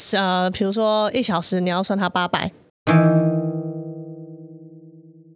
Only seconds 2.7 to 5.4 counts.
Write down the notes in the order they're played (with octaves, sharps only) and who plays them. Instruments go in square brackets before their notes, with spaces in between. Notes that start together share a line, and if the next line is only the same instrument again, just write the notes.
[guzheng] D#3 E3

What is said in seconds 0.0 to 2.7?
呃，比如说一小时你要算他八百，